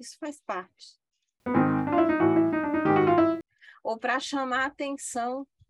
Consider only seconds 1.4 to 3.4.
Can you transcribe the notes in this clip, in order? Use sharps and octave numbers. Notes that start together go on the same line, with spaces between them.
B3
G#2 D#3 C4
D4
F4
E4
D#4
A2 E3 F#4
E4
D#4
D4
D#4
G#2 D#3 G4
F#4
F4
E4